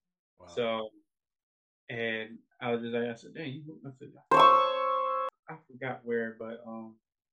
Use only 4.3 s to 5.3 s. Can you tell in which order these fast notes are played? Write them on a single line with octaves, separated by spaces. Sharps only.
C5 C#5 E6 C#6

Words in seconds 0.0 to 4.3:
wow. so and I was just like, I said, dang, you, I said,